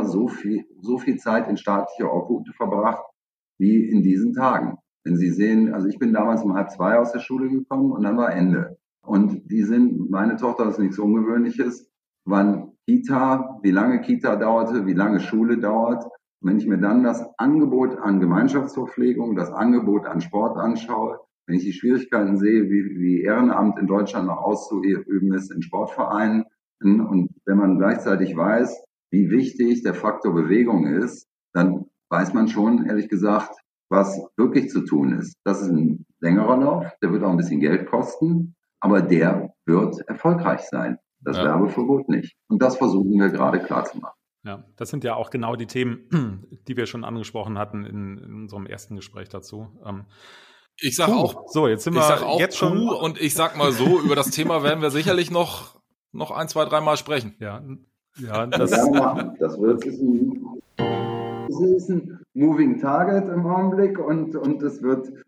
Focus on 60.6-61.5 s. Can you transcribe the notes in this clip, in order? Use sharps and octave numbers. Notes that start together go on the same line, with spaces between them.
A#2 G3 A#3 D4 F4